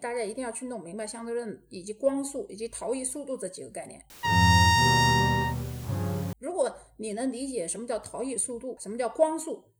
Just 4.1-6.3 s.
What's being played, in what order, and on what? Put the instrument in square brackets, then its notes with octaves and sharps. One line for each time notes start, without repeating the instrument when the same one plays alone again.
[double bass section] F2 G#2 [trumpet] A#5
[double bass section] D#2 B2 G3
G2 C#3 F3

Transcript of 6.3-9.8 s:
如果你能理解什么叫逃逸速度，什么叫光速。